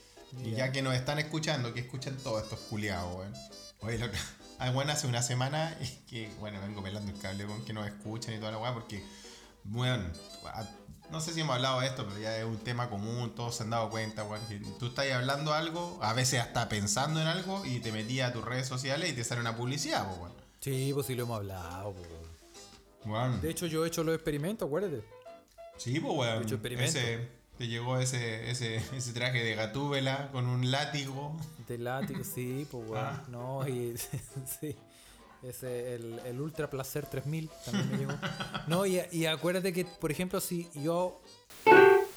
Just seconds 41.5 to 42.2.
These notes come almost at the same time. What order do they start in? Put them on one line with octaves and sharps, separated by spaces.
A4 F#4 G4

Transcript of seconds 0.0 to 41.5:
Y ya que nos están escuchando, que escuchan todos estos culiados, weón. Oye, lo, ah, bueno, hace una semana y que, bueno, vengo pelando el cable con que nos escuchan y toda la weá, porque, bueno, no sé si hemos hablado de esto, pero ya es un tema común, todos se han dado cuenta, weón, tú estás hablando algo, a veces hasta pensando en algo, y te metías a tus redes sociales y te sale una publicidad, weón. Sí, pues sí lo hemos hablado. Weón. De hecho, yo he hecho los experimentos, acuérdate. Sí, pues, weón. hecho experimento. Ese, te llegó ese, ese, ese traje de gatúbela con un látigo. De látigo, sí, pues weón. Ah. No, y sí. Ese, el, el Ultra Placer 3000 también me llegó. No, y, y acuérdate que, por ejemplo, si yo